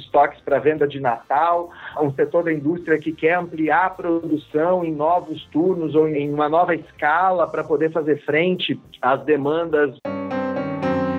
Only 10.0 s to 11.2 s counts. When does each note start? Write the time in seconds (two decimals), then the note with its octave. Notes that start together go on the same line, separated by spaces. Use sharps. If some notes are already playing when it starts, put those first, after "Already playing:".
10.05 G2 C#4
10.31 G2 C4
10.56 D#3 C#4
10.82 F#2 C4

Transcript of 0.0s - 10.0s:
estoques para venda de Natal, um setor da indústria que quer ampliar a produção em novos turnos ou em uma nova escala para poder fazer frente às demandas